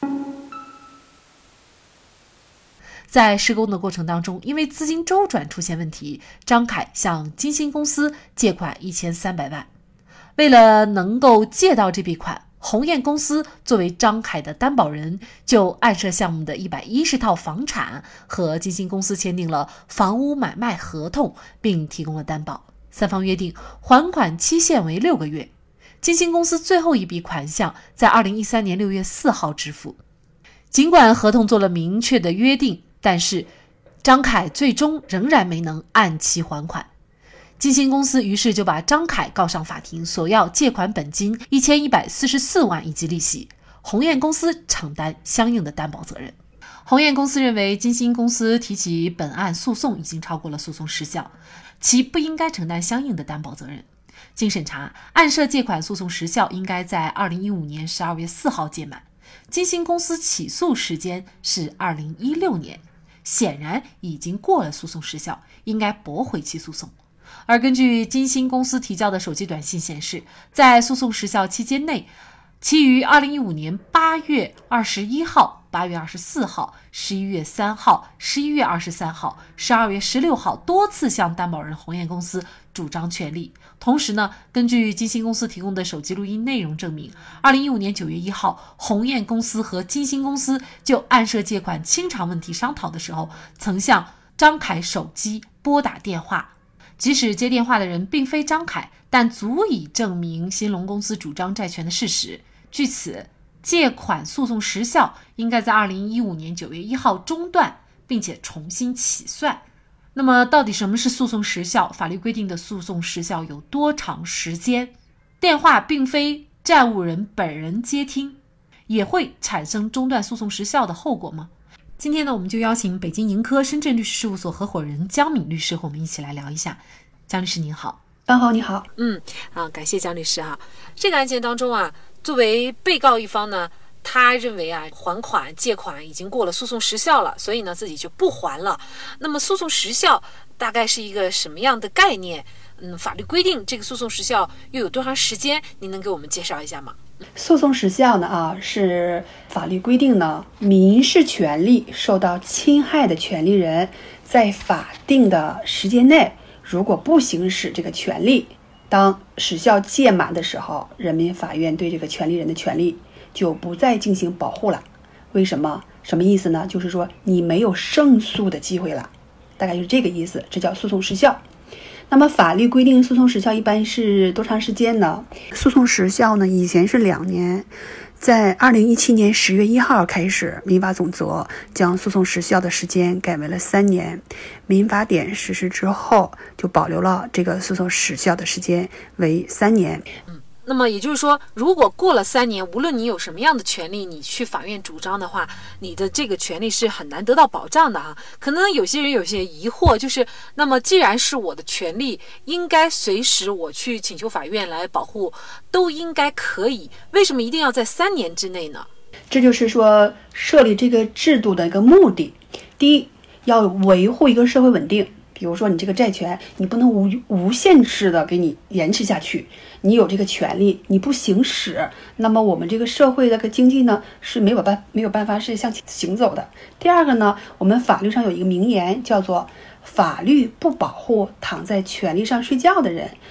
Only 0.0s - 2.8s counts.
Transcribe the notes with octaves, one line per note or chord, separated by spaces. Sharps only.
C#4
E6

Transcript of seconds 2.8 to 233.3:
在施工的过程当中，因为资金周转出现问题，张凯向金星公司借款一千三百万。为了能够借到这笔款，鸿雁公司作为张凯的担保人，就案涉项目的一百一十套房产和金星公司签订了房屋买卖合同，并提供了担保。三方约定还款期限为六个月。金星公司最后一笔款项在二零一三年六月四号支付。尽管合同做了明确的约定。但是，张凯最终仍然没能按期还款，金星公司于是就把张凯告上法庭，索要借款本金一千一百四十四万以及利息，鸿雁公司承担相应的担保责任。鸿雁公司认为金星公司提起本案诉讼已经超过了诉讼时效，其不应该承担相应的担保责任。经审查，案涉借款诉讼时效应该在二零一五年十二月四号届满，金星公司起诉时间是二零一六年。显然已经过了诉讼时效，应该驳回其诉讼。而根据金星公司提交的手机短信显示，在诉讼时效期间内，其于二零一五年八月二十一号。八月二十四号、十一月三号、十一月二十三号、十二月十六号多次向担保人鸿雁公司主张权利。同时呢，根据金星公司提供的手机录音内容证明，二零一五年九月一号，鸿雁公司和金星公司就暗设借款清偿问题商讨的时候，曾向张凯手机拨打电话。即使接电话的人并非张凯，但足以证明新龙公司主张债权的事实。据此。借款诉讼时效应该在二零一五年九月一号中断，并且重新起算。那么，到底什么是诉讼时效？法律规定的诉讼时效有多长时间？电话并非债务人本人接听，也会产生中断诉讼时效的后果吗？今天呢，我们就邀请北京盈科深圳律师事务所合伙人江敏律师和我们一起来聊一下。江律师您好，班好你好，嗯啊，感谢江律师哈。这个案件当中啊。作为被告一方呢，他认为啊，还款借款已经过了诉讼时效了，所以呢，自己就不还了。那么，诉讼时效大概是一个什么样的概念？嗯，法律规定这个诉讼时效又有多长时间？您能给我们介绍一下吗？诉讼时效呢？啊，是法律规定呢，民事权利受到侵害的权利人在法定的时间内，如果不行使这个权利。当时效届满的时候，人民法院对这个权利人的权利就不再进行保护了。为什么？什么意思呢？就是说你没有胜诉的机会了，大概就是这个意思。这叫诉讼时效。那么法律规定诉讼时效一般是多长时间呢？诉讼时效呢，以前是两年。在二零一七年十月一号开始，民法总则将诉讼时效的时间改为了三年。民法典实施之后，就保留了这个诉讼时效的时间为三年。那么也就是说，如果过了三年，无论你有什么样的权利，你去法院主张的话，你的这个权利是很难得到保障的啊。可能有些人有些疑惑，就是那么既然是我的权利，应该随时我去请求法院来保护，都应该可以，为什么一定要在三年之内呢？这就是说设立这个制度的一个目的。第一，要维护一个社会稳定。比如说，你这个债权，你不能无无限制的给你延迟下去。你有这个权利，你不行使，那么我们这个社会的个经济呢是没有办没有办法是向前行走的。第二个呢，我们法律上有一个名言，叫做“法律不保护躺在权利上睡觉的人”。